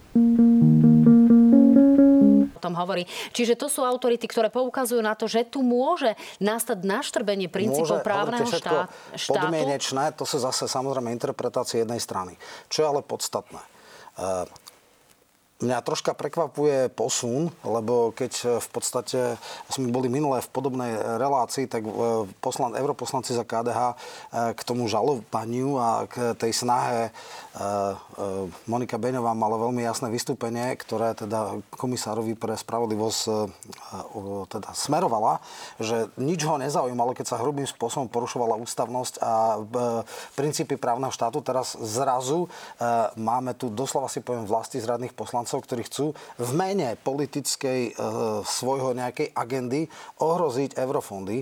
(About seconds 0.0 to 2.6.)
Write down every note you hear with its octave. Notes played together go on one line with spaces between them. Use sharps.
A#3
A#3
D#3
A#3
A#3
A#3
C#4
C#4
C#4
G#3